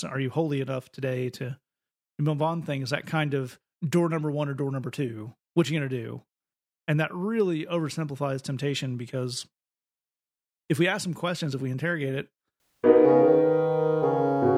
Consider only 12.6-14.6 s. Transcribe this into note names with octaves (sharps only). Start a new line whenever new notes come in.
B2 B3 D#4 A#4
C#3
D#3
C#3
B2